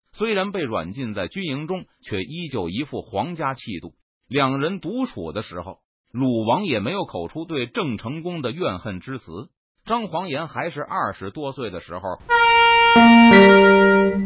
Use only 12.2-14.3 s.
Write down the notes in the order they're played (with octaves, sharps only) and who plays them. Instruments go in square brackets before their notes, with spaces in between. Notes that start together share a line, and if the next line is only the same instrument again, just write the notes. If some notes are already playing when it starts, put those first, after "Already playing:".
[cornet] A#4
[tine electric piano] A#3
G3 B6